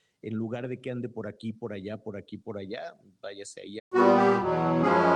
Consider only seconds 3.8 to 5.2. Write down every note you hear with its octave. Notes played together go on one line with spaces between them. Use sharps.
A#2 G3 B3 F#4
G4
E2 B2 F#3
F#2 C#3 F3 G#3 C#4 G#4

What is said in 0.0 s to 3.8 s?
en lugar de que ande por aquí, por allá, por aquí, por allá, váyase ahí